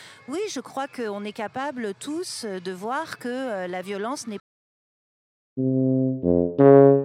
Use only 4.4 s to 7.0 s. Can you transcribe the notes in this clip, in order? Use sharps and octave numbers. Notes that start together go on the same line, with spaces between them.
C3
F2
C#3